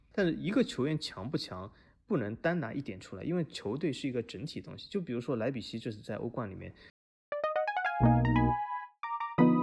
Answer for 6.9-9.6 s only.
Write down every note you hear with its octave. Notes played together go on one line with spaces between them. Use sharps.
D5
D#5
D#5 F#5
G#5
F#5
F5 G#5
B1 B2 A#3 D#4
A#5
G#5 B5
A#5 D6
A#5 D6
D3 F3 B3 D#4 B5 D#6